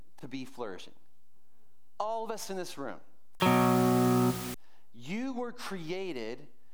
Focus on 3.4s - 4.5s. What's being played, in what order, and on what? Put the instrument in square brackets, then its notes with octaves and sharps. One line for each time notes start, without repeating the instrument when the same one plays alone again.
[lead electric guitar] B2 F#3